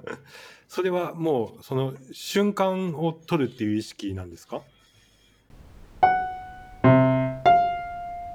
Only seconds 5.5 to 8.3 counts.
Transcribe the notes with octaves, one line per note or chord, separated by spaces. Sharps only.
F#5
C3
F5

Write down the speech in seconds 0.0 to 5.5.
それはもうその瞬間を取るっていう意識なんですか？